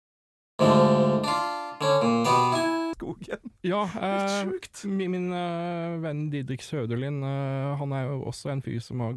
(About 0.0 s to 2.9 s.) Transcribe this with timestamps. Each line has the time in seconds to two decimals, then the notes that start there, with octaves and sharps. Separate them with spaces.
0.59 D2 G#2 D3 F3
1.24 D4 F4
1.81 D3 C#4
2.02 A#2
2.25 B2 B3 G4 B4
2.52 E4 G#5